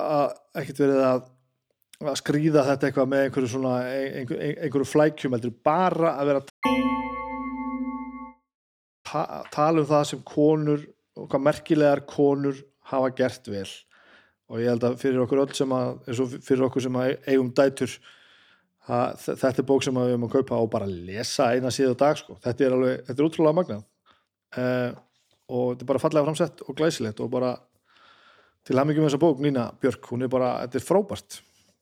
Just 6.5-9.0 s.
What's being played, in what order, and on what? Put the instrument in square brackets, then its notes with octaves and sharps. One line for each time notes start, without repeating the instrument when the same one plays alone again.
[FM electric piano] A1 B3 C4 A5 C#6 C7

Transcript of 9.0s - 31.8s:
ta tala um það sem konur og hvað merkilegar konur hafa gert vel. Og ég held að fyrir okkur öll sem að, eins og fyrir okkur sem að eigum dætur að, þetta er bók sem við höfum að kaupa og bara lesa eina síðu dag sko, þetta er alveg, þetta er útrúlega magnað. Eða uh, og þetta er bara fallega framsett og glæsilegt og bara til með þessa bók Nína Björk, hún er bara, þetta er frábært.